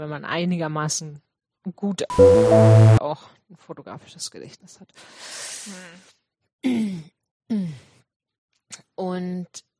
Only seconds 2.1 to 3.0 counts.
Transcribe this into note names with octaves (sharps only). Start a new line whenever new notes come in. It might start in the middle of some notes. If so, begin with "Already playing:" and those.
Already playing: B5
F#2 B4
A2
E5